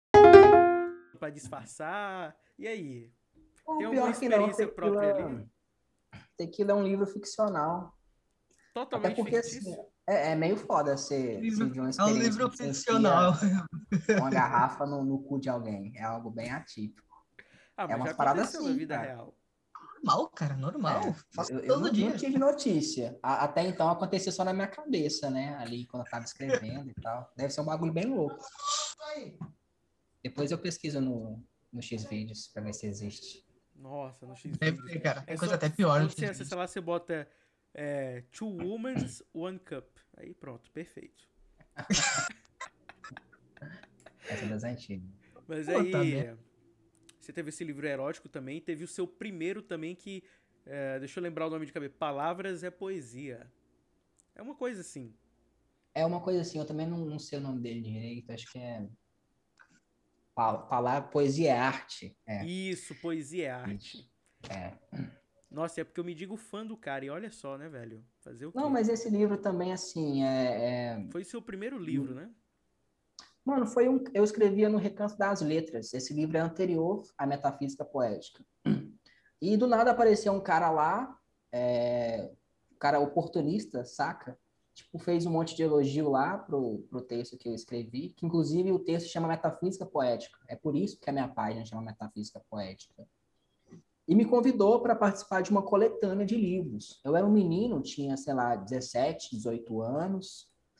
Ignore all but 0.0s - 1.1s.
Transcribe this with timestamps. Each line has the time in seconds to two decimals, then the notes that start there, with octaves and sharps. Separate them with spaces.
0.14 G#4
0.24 F4
0.33 G4
0.43 G#4
0.52 F4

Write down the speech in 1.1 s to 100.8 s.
para disfarçar. E aí? Tem alguma experiência não, tequila... própria ali? Tequila é um livro ficcional. Totalmente Até porque, fictício. Assim, é, é, meio foda você livro, uma É um livro ficcional. Uma garrafa no, no, cu de alguém. É algo bem atípico. Ah, é uma parada assim, assim, na vida cara. real. Normal, cara, normal. É, Faço eu, eu todo não, dia. não tive notícia. A, até então acontecia só na minha cabeça, né? Ali quando eu tava escrevendo e tal. Deve ser um bagulho bem louco. Depois eu pesquiso no, no X-Vídeos pra ver se existe. Nossa, no X Deve ter, cara. É coisa até pior. Quando você acessa lá, você bota é, Two Womans, One Cup. Aí pronto, perfeito. Essa é das antigas. Mas Pô, aí, bem. você teve esse livro erótico também, teve o seu primeiro também que, é, deixa eu lembrar o nome de cabeça, Palavras é Poesia. É uma coisa assim. É uma coisa assim, eu também não, não sei o nome dele direito, acho que é. Palavra, poesia é arte. É. Isso, Poesia é Arte. É. Nossa, é porque eu me digo fã do cara, e olha só, né, velho? Fazer o quê? Não, mas esse livro também, assim, é. é... Foi o seu primeiro livro, né? Mano, foi um. Eu escrevia no Recanto das Letras. Esse livro é anterior à Metafísica Poética. E do nada apareceu um cara lá, é, um cara oportunista, saca? Tipo, fez um monte de elogio lá pro, pro texto que eu escrevi, que inclusive o texto chama Metafísica Poética. É por isso que a minha página chama Metafísica Poética. E me convidou para participar de uma coletânea de livros. Eu era um menino, tinha, sei lá, 17, 18 anos,